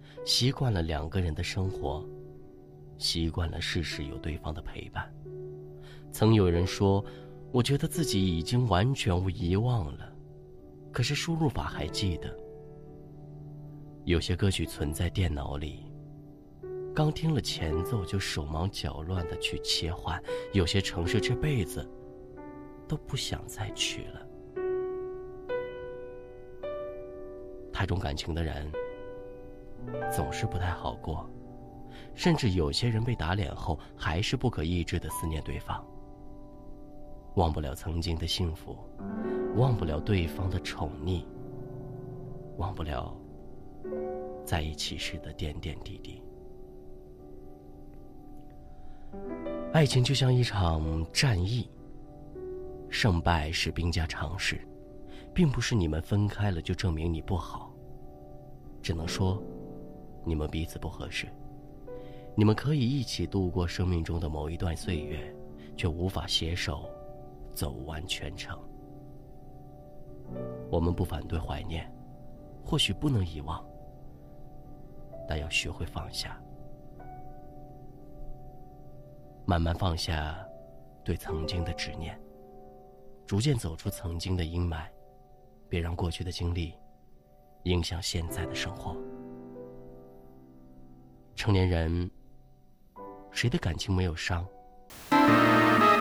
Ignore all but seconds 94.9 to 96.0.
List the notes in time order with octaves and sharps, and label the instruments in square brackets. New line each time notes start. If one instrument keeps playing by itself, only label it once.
[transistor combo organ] C4 E4 [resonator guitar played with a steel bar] D4
[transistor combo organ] A#2 A3 D#4
G#4 D#5 E5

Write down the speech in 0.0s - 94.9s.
习惯了两个人的生活，习惯了事事有对方的陪伴。曾有人说：“我觉得自己已经完全无遗忘了，可是输入法还记得。有些歌曲存在电脑里。”刚听了前奏就手忙脚乱的去切换，有些城市这辈子都不想再去了。太重感情的人总是不太好过，甚至有些人被打脸后还是不可抑制的思念对方，忘不了曾经的幸福，忘不了对方的宠溺，忘不了在一起时的点点滴滴。爱情就像一场战役，胜败是兵家常事，并不是你们分开了就证明你不好，只能说你们彼此不合适。你们可以一起度过生命中的某一段岁月，却无法携手走完全程。我们不反对怀念，或许不能遗忘，但要学会放下。慢慢放下对曾经的执念，逐渐走出曾经的阴霾，别让过去的经历影响现在的生活。成年人，谁的感情没有伤？